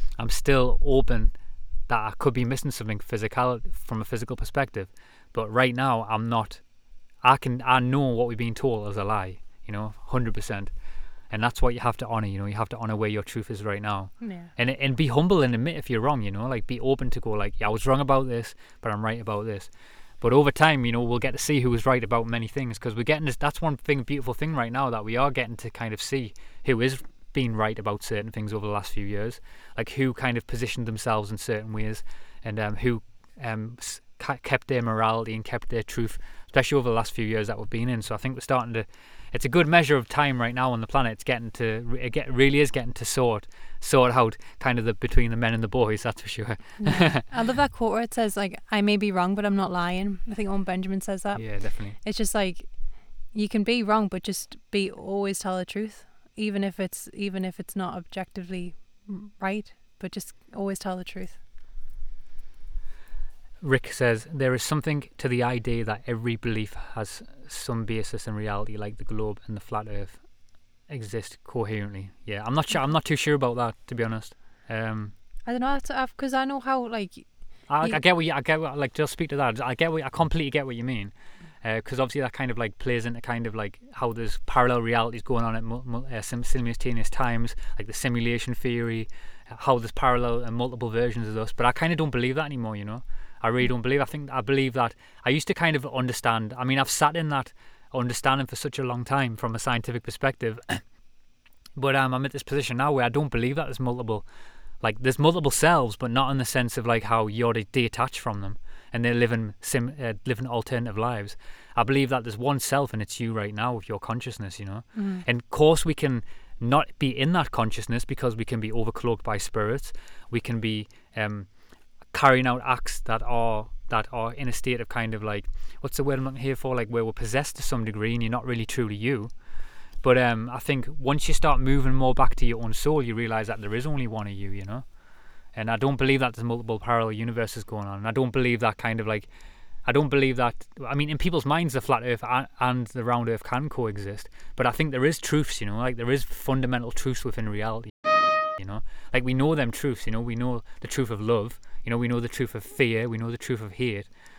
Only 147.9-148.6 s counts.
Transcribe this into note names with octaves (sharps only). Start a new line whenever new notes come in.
D#5